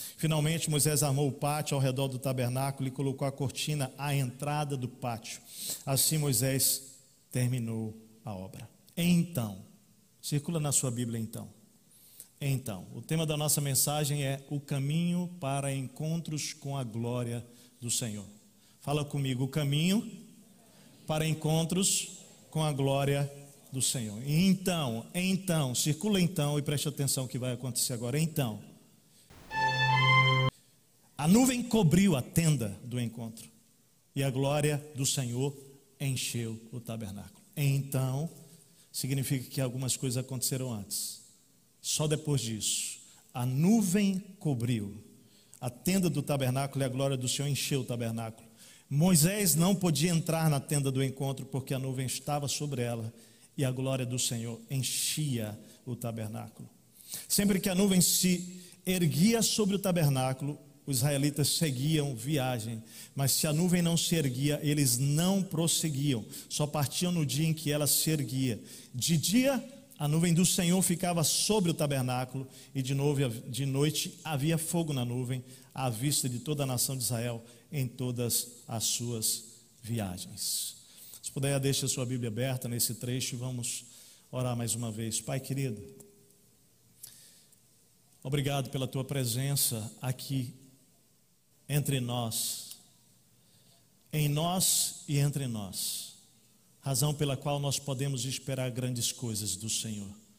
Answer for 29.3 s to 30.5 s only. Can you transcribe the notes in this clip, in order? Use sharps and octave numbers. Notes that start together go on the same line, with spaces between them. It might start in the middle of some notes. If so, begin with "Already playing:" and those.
C3 F3 C4 A5
C6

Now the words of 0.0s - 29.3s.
Finalmente, Moisés armou o pátio ao redor do tabernáculo e colocou a cortina à entrada do pátio. Assim, Moisés terminou a obra. Então, circula na sua Bíblia então. Então, o tema da nossa mensagem é o caminho para encontros com a glória do Senhor. Fala comigo, o caminho para encontros com a glória do Senhor. Então, então, circula então e preste atenção o que vai acontecer agora. Então,